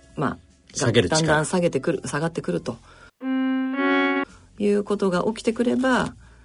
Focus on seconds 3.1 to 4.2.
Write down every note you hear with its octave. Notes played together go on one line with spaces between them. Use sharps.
C4
C#4 F#4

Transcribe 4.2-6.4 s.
いうことが起きてくれば、